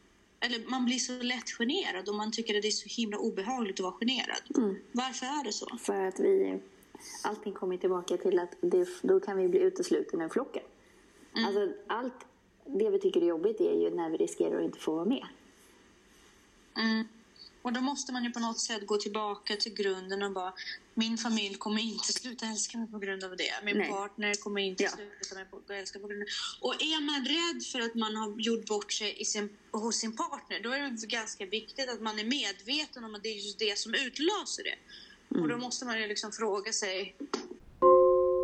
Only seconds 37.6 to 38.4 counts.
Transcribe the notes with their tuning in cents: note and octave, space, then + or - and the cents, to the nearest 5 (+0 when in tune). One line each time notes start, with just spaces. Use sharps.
F#4 -25 C5 +0 C6 +10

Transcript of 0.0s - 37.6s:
Eller man blir så lätt generad och man tycker att det är så himla obehagligt att vara generad. Mm. Varför är det så? För att vi... Allting kommer tillbaka till att det, då kan vi bli uteslutna ur flocken. Mm. Alltså allt det vi tycker är jobbigt är ju när vi riskerar att inte få vara med. Mm. Och då måste man ju på något sätt gå tillbaka till grunden och bara min familj kommer inte sluta älska mig på grund av det. Min Nej. partner kommer inte Ja. sluta mig på, älska på grund av det. Och är man rädd för att man har gjort bort sig i sin, hos sin partner då är det ganska viktigt att man är medveten om att det är just det som utlöser det. Och Mm. då måste man ju liksom fråga sig